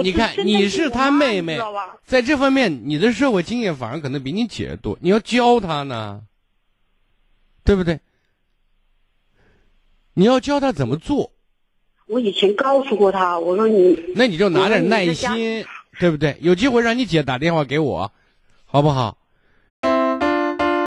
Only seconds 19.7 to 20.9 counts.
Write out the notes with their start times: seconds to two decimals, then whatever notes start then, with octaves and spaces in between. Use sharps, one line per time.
19.83 C4 E4
20.21 D4 F4
20.59 D4 F4